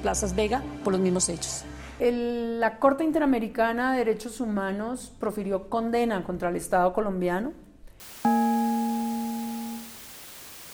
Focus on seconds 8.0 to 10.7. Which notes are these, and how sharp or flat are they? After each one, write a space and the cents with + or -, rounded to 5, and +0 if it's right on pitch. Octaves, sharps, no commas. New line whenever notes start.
A#3 -25 G#5 +0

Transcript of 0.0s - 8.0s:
Plazas Vega por los mismos hechos. La Corte Interamericana de Derechos Humanos profirió condena contra el Estado colombiano